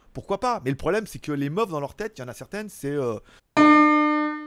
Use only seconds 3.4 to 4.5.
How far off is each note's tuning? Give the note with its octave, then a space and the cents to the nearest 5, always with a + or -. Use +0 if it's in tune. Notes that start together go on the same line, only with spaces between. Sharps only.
D4 +40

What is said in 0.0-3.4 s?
Pourquoi pas? Mais le problème, c'est que les meufs, dans leur tête, il y en a certaines, c'est euh,